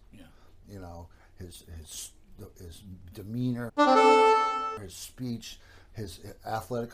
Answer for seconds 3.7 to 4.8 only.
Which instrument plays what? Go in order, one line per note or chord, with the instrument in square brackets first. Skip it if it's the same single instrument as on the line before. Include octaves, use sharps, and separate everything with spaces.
[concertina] D4
C4
A4